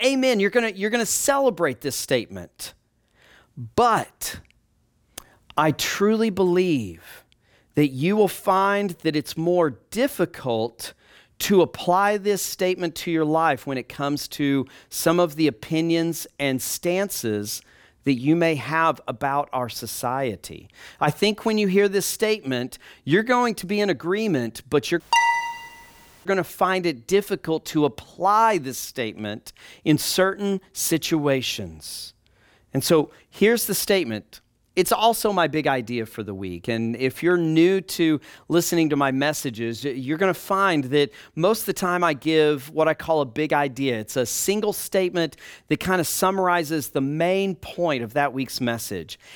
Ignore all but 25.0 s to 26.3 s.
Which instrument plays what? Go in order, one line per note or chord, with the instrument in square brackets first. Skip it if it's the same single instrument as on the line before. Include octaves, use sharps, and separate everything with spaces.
[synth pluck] A#5 B6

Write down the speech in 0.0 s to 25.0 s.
Amen. You're going to you're going to celebrate this statement. But I truly believe that you will find that it's more difficult to apply this statement to your life when it comes to some of the opinions and stances that you may have about our society. I think when you hear this statement, you're going to be in agreement, but you're